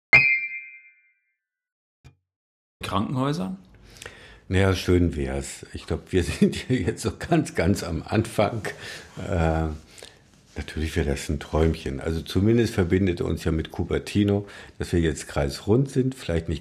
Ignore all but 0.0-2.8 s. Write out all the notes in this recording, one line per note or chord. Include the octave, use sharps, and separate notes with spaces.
C7 D7 D#7